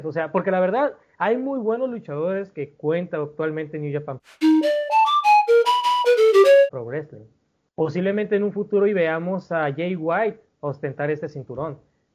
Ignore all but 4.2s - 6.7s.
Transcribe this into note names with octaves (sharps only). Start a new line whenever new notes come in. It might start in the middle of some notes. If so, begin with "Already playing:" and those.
D#4
D5
A5
D6
G#5
A#4
B5
B5
B4
A4
G4
C#5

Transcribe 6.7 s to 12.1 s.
Pro Wrestling. Posiblemente en un futuro y veamos a Jay White ostentar este cinturón.